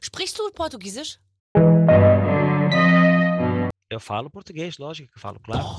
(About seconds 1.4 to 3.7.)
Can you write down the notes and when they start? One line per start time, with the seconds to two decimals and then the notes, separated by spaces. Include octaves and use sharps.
1.55 E3 G#3
1.88 G2 B2 G3 D#5
2.21 D3 F#3
2.72 F3 C4 D#5 B6
3.39 G2 B2